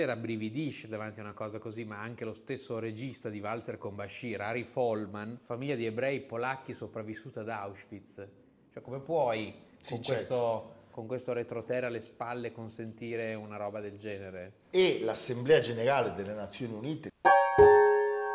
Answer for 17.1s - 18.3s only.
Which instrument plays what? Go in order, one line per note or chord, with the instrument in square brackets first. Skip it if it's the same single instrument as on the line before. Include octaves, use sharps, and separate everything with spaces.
[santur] C#5 G5 A#5
[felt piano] G#4 [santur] A5 A#5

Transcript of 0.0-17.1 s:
rabbrividisce davanti a una cosa così, ma anche lo stesso regista di Walzer con Bashir, Ari Folman, famiglia di ebrei polacchi sopravvissuta ad Auschwitz. Cioè, come puoi Sì, con, certo. questo, con questo retroterra alle spalle consentire una roba del genere? E l'Assemblea Generale delle Nazioni Unite,